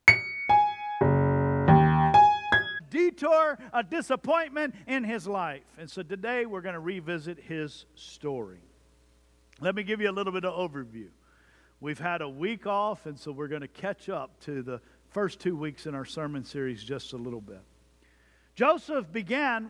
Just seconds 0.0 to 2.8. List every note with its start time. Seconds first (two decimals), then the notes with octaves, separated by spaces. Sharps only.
0.08 C#7
0.49 G#5
1.01 F#1
1.68 D#2
2.14 G#5
2.52 G#6